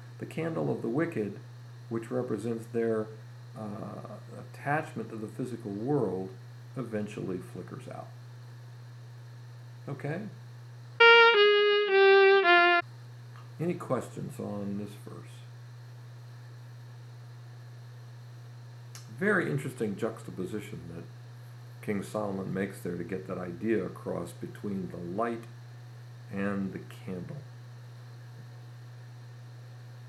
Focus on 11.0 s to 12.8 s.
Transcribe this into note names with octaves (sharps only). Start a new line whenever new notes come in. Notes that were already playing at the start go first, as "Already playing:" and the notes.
Already playing: A#4
G#4
G4
F4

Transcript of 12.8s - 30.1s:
Any questions on this verse? Very interesting juxtaposition that King Solomon makes there to get that idea across between the light and the candle.